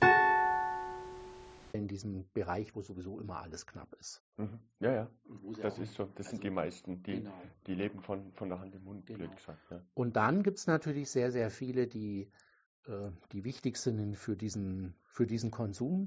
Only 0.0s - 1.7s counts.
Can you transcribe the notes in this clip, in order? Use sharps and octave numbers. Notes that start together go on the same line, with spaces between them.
F#4 A5